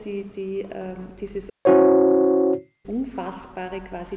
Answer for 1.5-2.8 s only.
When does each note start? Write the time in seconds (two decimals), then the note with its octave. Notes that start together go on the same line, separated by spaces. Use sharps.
1.65 C#4 E4 F#4 C5 C#5